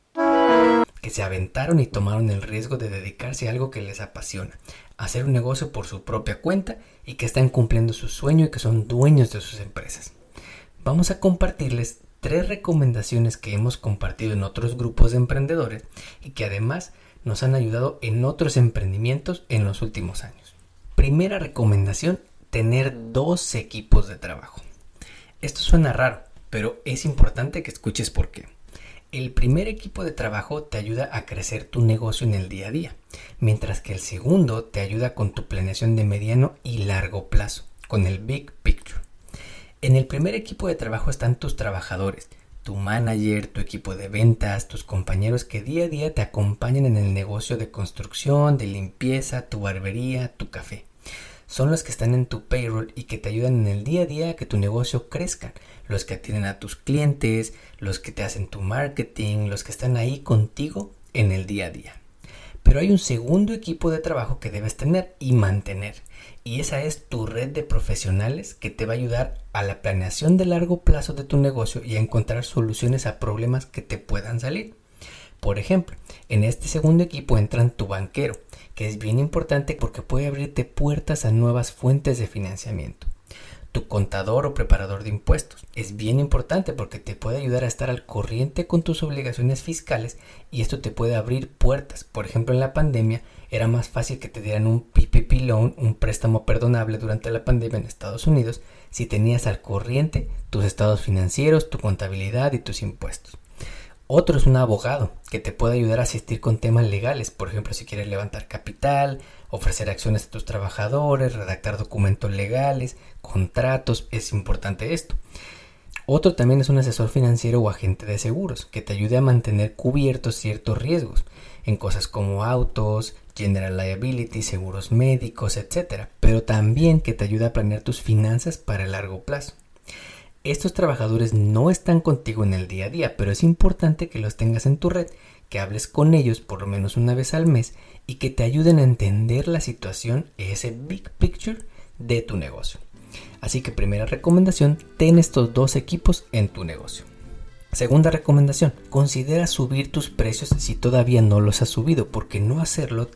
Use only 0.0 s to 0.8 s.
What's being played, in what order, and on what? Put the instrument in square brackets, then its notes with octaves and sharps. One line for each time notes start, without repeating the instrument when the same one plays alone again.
[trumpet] C#4 [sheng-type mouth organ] E4
[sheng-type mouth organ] B4
[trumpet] A#3 [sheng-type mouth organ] E4
[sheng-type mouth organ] E5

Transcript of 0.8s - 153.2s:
que se aventaron y tomaron el riesgo de dedicarse a algo que les apasiona, hacer un negocio por su propia cuenta y que están cumpliendo su sueño y que son dueños de sus empresas. Vamos a compartirles tres recomendaciones que hemos compartido en otros grupos de emprendedores y que además nos han ayudado en otros emprendimientos en los últimos años. Primera recomendación, tener dos equipos de trabajo. Esto suena raro, pero es importante que escuches por qué. El primer equipo de trabajo te ayuda a crecer tu negocio en el día a día, mientras que el segundo te ayuda con tu planeación de mediano y largo plazo, con el Big Picture. En el primer equipo de trabajo están tus trabajadores, tu manager, tu equipo de ventas, tus compañeros que día a día te acompañan en el negocio de construcción, de limpieza, tu barbería, tu café. Son los que están en tu payroll y que te ayudan en el día a día a que tu negocio crezca. Los que atienden a tus clientes, los que te hacen tu marketing, los que están ahí contigo en el día a día. Pero hay un segundo equipo de trabajo que debes tener y mantener. Y esa es tu red de profesionales que te va a ayudar a la planeación de largo plazo de tu negocio y a encontrar soluciones a problemas que te puedan salir. Por ejemplo, en este segundo equipo entran tu banquero, que es bien importante porque puede abrirte puertas a nuevas fuentes de financiamiento tu contador o preparador de impuestos. Es bien importante porque te puede ayudar a estar al corriente con tus obligaciones fiscales y esto te puede abrir puertas. Por ejemplo, en la pandemia era más fácil que te dieran un PPP loan, un préstamo perdonable durante la pandemia en Estados Unidos, si tenías al corriente tus estados financieros, tu contabilidad y tus impuestos. Otro es un abogado que te puede ayudar a asistir con temas legales, por ejemplo, si quieres levantar capital, ofrecer acciones a tus trabajadores, redactar documentos legales, contratos, es importante esto. Otro también es un asesor financiero o agente de seguros que te ayude a mantener cubiertos ciertos riesgos en cosas como autos, general liability, seguros médicos, etc. Pero también que te ayude a planear tus finanzas para el largo plazo. Estos trabajadores no están contigo en el día a día, pero es importante que los tengas en tu red, que hables con ellos por lo menos una vez al mes y que te ayuden a entender la situación, ese big picture de tu negocio. Así que primera recomendación, ten estos dos equipos en tu negocio. Segunda recomendación, considera subir tus precios si todavía no los has subido, porque no hacerlo